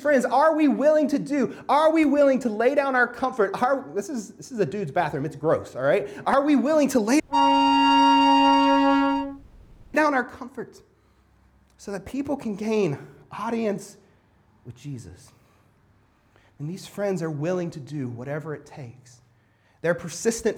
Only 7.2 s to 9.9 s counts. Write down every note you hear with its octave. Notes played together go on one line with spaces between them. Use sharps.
C#4 A#5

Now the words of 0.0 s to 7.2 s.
friends? Are we willing to do? Are we willing to lay down our comfort? Are, this, is, this is a dude's bathroom. It's gross, all right? Are we willing to lay